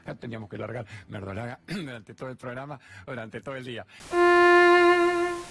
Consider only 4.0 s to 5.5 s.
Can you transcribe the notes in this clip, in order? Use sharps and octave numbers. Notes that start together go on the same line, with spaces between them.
F4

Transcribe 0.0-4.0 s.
teníamos que largar merdolaga durante todo el programa, durante todo el día.